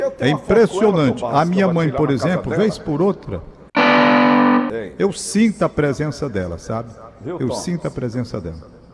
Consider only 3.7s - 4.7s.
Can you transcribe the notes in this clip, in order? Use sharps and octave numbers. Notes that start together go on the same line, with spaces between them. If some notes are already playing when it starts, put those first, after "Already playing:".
B3 D4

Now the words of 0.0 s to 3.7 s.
É impressionante. A minha mãe, por exemplo, vez por outra,